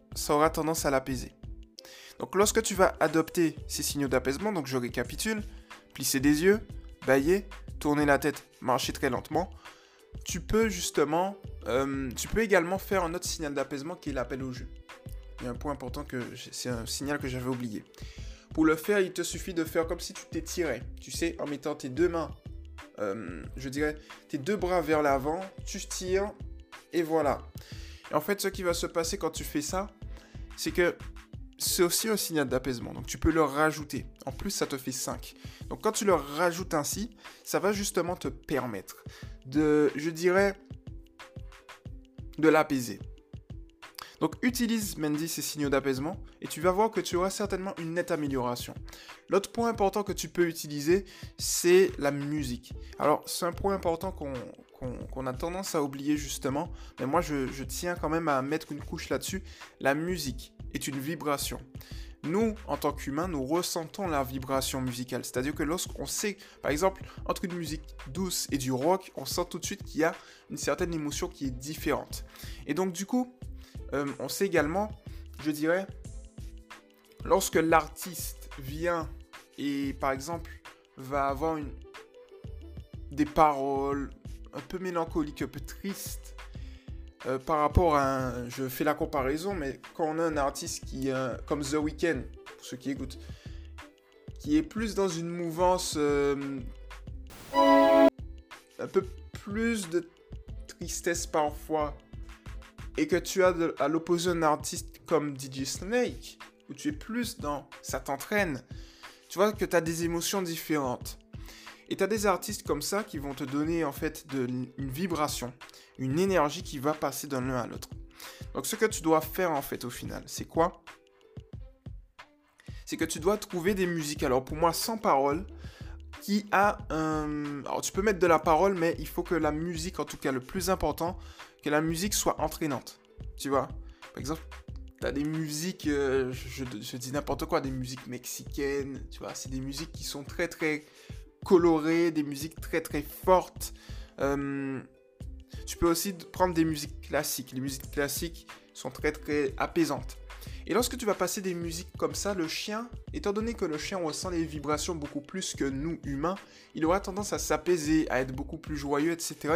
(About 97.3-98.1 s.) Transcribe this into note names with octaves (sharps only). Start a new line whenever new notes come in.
C#4 E4 G#4 B5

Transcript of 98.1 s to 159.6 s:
un peu plus de tristesse parfois, et que tu as à l'opposé un artiste comme DJ Snake, où tu es plus dans ça t'entraîne, tu vois que tu as des émotions différentes. Et tu as des artistes comme ça qui vont te donner en fait une vibration, une énergie qui va passer d'un l'un à l'autre. Donc ce que tu dois faire en fait au final, c'est quoi? C'est que tu dois trouver des musiques, alors pour moi sans parole, qui a un... Alors tu peux mettre de la parole, mais il faut que la musique, en tout cas le plus important, que la musique soit entraînante. Tu vois? Par exemple, tu as des musiques, euh, je, dis n'importe quoi, des musiques mexicaines, tu vois, c'est des musiques qui sont très très colorées, des musiques très très fortes. Euh, tu peux aussi prendre des musiques classiques. Les musiques classiques sont très très apaisantes. Et lorsque tu vas passer des musiques comme ça, le chien, étant donné que le chien ressent les vibrations beaucoup plus que nous humains, il aura tendance à s'apaiser, à être beaucoup plus joyeux, etc.